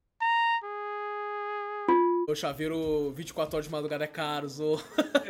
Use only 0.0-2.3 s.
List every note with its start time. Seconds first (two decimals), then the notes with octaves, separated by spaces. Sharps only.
0.21 A#5
0.64 G#4
1.88 F4